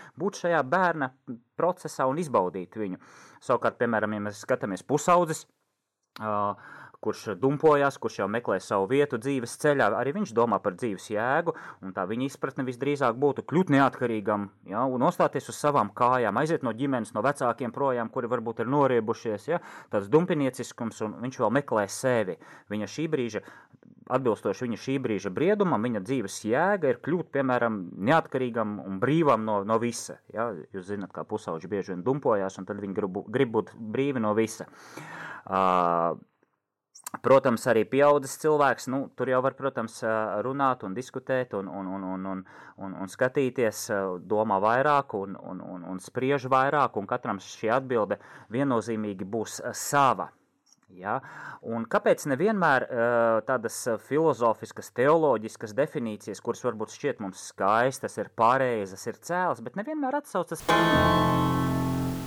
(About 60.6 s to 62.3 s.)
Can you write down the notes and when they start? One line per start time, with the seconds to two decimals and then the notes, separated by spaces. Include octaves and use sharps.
60.69 E3 F3 G#3 A3
60.90 F1 C4 D#4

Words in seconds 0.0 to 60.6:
būt šajā bērna procesā un izbaudīt viņu. Savukārt, piemēram, ja mēs skatāmies pusaudzes, Uh, kurš dumpojās, kurš jau meklē savu vietu dzīves ceļā, arī viņš domā par dzīves jēgu, un tā viņa izpratne visdrīzāk būtu kļūt neatkarīgam, ja, un nostāties uz savām kājām, aiziet no ģimenes, no vecākiem projām, kuri varbūt ir noriebušies, ja, tāds dumpinieciskums, un viņš vēl meklē sevi. Viņa šī brīža, atbilstoši viņa šī brīža briedumam, viņa dzīves jēga ir kļūt, piemēram, neatkarīgam un brīvam no, no visa. Ja. Jūs zināt, kā pusauģi bieži vien dumpojās, un tad viņi grib, grib būt brīvi no visa. Uh, Protams, arī pieaudzis cilvēks, nu, tur jau var, protams, runāt un diskutēt un, un, un, un, un, un, un skatīties, domā vairāk un, un, un, un spriež vairāk, un katram šī atbilde viennozīmīgi būs sava. Ja? Un kāpēc nevienmēr tādas filozofiskas, teoloģiskas definīcijas, kuras varbūt šķiet mums skaistas, ir pareizas, ir cēlas, bet nevienmēr atsaucas